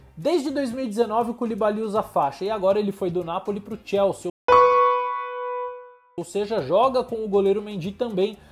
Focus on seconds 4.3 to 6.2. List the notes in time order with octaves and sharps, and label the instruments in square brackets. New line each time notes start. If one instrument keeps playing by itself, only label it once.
[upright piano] B4 C#6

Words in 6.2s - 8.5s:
ou seja, joga com o goleiro Mendy também